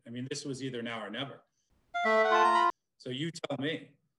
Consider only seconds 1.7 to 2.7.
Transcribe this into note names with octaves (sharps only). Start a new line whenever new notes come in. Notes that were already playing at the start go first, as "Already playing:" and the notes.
F5
A3 E5
F#5
F4 A5
A#5
B5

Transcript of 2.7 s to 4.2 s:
So you tell me,